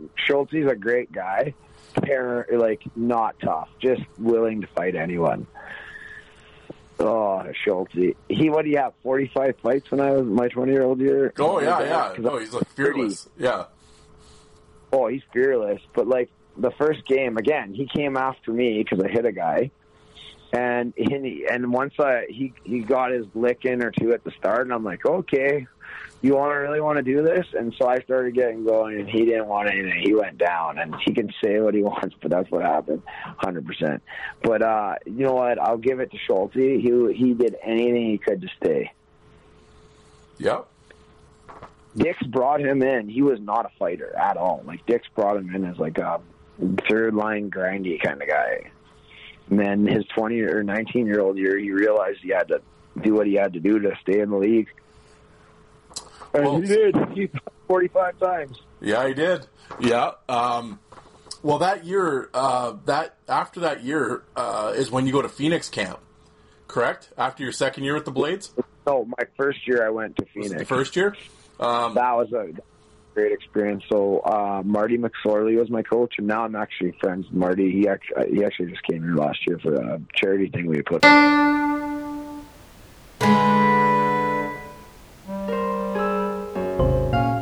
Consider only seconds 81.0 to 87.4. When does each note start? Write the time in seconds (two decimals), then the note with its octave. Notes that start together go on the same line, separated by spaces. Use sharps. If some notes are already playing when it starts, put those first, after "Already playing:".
81.03 D4
83.21 D3 G#3 B4
85.26 G3
85.48 A#4 C5
85.95 G#4 E6
86.55 F#2
86.79 G#1 D#2 C3 C5
87.13 A#2 C#4 F5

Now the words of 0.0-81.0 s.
Schulte's a great guy. Terror, like not tough, just willing to fight anyone. Oh, Schulte. He what do you have? Forty five fights when I was my twenty year old year. oh yeah, yeah. No, I'm he's like 30. fearless. Yeah, Oh, he's fearless. But like the first game, again, he came after me because I hit a guy, and and, he, and once I he he got his lick in or two at the start, and I'm like, okay, you want to really want to do this? And so I started getting going, and he didn't want anything. He went down, and he can say what he wants, but that's what happened, hundred percent. But uh, you know what? I'll give it to Schulte. He he did anything he could to stay. yep. Dix brought him in. He was not a fighter at all. Like Dix brought him in as like a third line grindy kind of guy. And then his twenty or nineteen year old year, he realized he had to do what he had to do to stay in the league. And Well- he did. He forty five times. Yeah, he did. Yeah. Um, well, that year, uh, that after that year uh, is when you go to Phoenix camp, correct? After your second year with the Blades, No, my first year I went to Phoenix. the first year. Um, that was a great experience. So uh, Marty McSorley was my coach, and now I'm actually friends with Marty. He actually he actually just came here last year for a charity thing we put